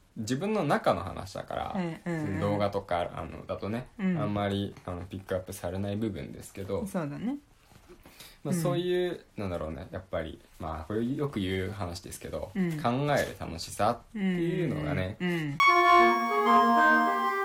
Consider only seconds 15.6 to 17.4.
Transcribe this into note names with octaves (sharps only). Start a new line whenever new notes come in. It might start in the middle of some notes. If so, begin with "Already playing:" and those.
Already playing: C#6
F4
F4
A#3
A#3
G#4
A#3 C6
A#3
D#4
A#3
G4
G4